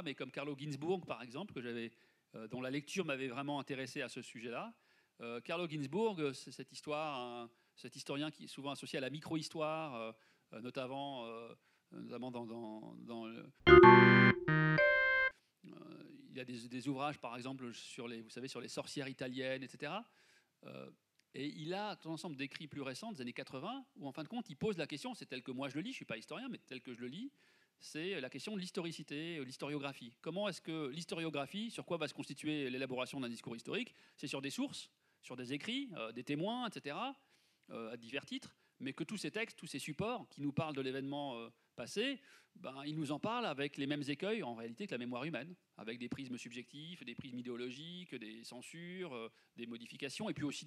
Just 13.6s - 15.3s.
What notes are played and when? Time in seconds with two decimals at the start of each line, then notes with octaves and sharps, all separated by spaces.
13.67 D2 F4 F#4 F5 C6 D#6
13.83 B2 G3 A5 C6 C#6
14.48 D#3
14.78 C5 D5